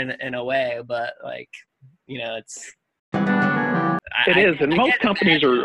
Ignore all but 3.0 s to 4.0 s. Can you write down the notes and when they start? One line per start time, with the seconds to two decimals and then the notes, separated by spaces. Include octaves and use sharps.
3.14 E3 G3 G#3 C4 F#5
3.27 B3 D4
3.42 D3 F#3 B3
3.57 A#3 G#5
3.73 F3 G3 E4 G4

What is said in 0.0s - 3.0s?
in in a way, but like you know, it's